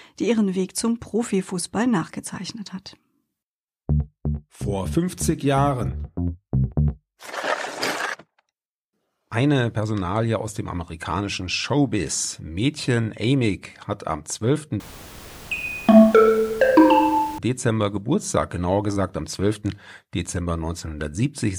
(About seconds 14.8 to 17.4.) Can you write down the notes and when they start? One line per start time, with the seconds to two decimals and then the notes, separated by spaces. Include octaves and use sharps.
15.51 D#7
15.89 A3
16.15 A4
16.61 C5
16.77 D#4
16.90 A5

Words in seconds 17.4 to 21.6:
Dezember Geburtstag, genauer gesagt am 12. Dezember 1970.